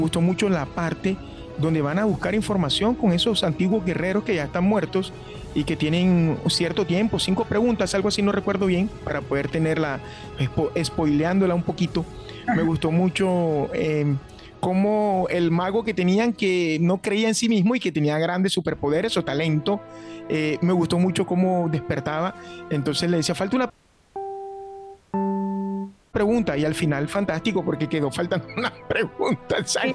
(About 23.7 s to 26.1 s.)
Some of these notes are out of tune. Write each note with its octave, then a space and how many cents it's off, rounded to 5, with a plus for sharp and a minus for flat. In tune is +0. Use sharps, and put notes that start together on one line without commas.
G4 +0 G5 +0
G3 +0 G4 -10 A5 +10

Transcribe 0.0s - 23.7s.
gustó mucho la parte donde van a buscar información con esos antiguos guerreros que ya están muertos y que tienen cierto tiempo, cinco preguntas, algo así, no recuerdo bien, para poder tenerla, spoileándola un poquito. Me gustó mucho eh, como el mago que tenían que no creía en sí mismo y que tenía grandes superpoderes o talento, eh, me gustó mucho cómo despertaba. Entonces le decía, falta una